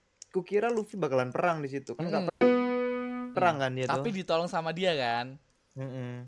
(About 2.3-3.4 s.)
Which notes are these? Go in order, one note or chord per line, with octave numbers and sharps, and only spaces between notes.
B3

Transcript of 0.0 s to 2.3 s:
kukira Luffy bakalan perang di situ kan nggak Mm.